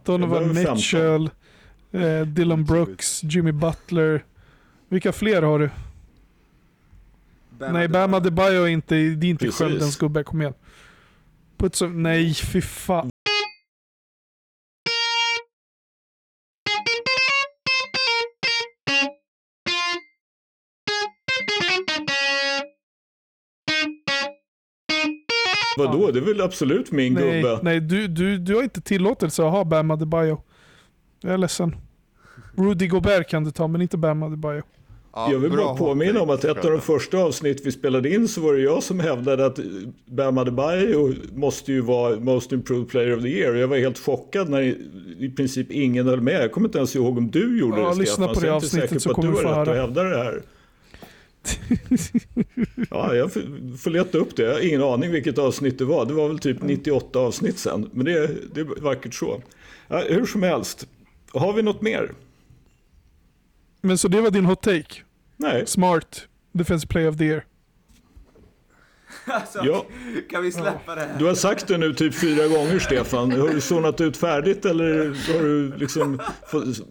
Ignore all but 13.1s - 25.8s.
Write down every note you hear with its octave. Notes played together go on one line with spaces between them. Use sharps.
G#4
A#4
G#4
A#4
C5
C5
C#5
C5
C5
A#4
C5
A#4
C#4
F4
G#4
C5
G#4
F4
F#4
D#4
C#4
D#4
C#4
D#4
A#4
F#4
G#4
A#4